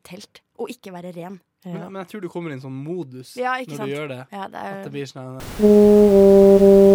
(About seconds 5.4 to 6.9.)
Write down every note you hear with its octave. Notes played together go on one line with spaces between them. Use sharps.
G#3
G3
G3